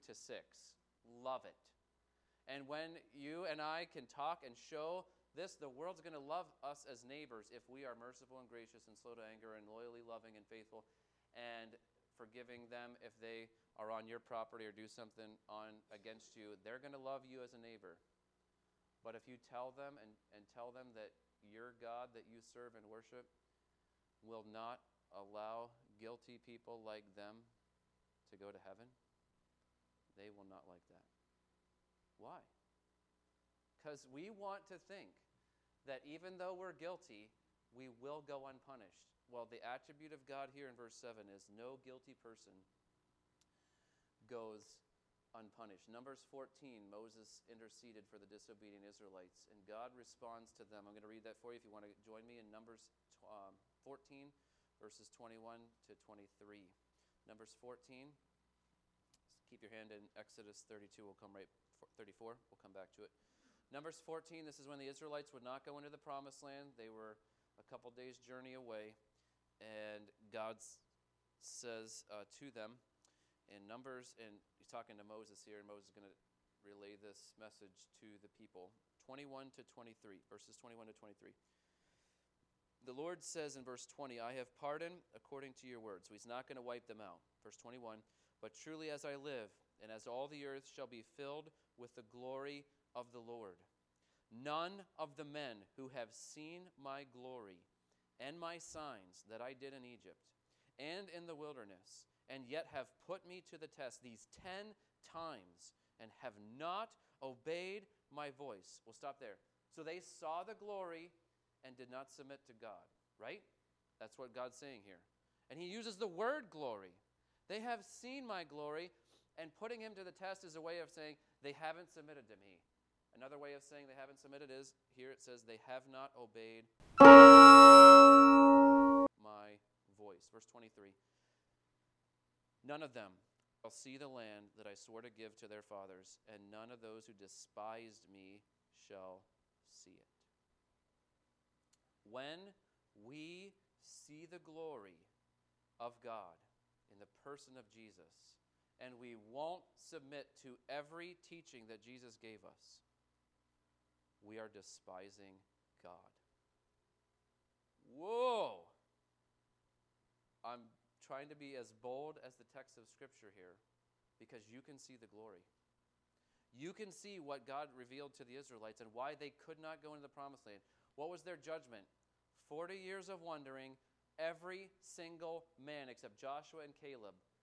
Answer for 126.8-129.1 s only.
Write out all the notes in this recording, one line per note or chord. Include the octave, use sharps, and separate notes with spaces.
C#4 A#4 E6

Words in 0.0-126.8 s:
to 6. Love it. And when you and I can talk and show this, the world's going to love us as neighbors if we are merciful and gracious and slow to anger and loyally loving and faithful and forgiving them if they are on your property or do something on against you. They're going to love you as a neighbor. But if you tell them and, and tell them that your God that you serve and worship will not allow guilty people like them to go to heaven, they will not like that. Why? Because we want to think that even though we're guilty, we will go unpunished. Well, the attribute of God here in verse 7 is no guilty person goes unpunished. Numbers 14, Moses interceded for the disobedient Israelites, and God responds to them. I'm going to read that for you if you want to join me in Numbers um, 14, verses 21 to 23. Numbers 14. Keep your hand in Exodus 32. We'll come right 34. We'll come back to it. Numbers 14, this is when the Israelites would not go into the promised land. They were a couple days' journey away. And God says uh, to them in Numbers, and he's talking to Moses here, and Moses is going to relay this message to the people 21 to 23, verses 21 to 23. The Lord says in verse 20, I have pardoned according to your words. So he's not going to wipe them out. Verse 21, but truly as I live, and as all the earth shall be filled with the glory of the Lord. None of the men who have seen my glory and my signs that I did in Egypt and in the wilderness, and yet have put me to the test these ten times and have not obeyed my voice. We'll stop there. So they saw the glory and did not submit to God, right? That's what God's saying here. And he uses the word glory. They have seen my glory, and putting him to the test is a way of saying they haven't submitted to me. Another way of saying they haven't submitted is here it says, they have not obeyed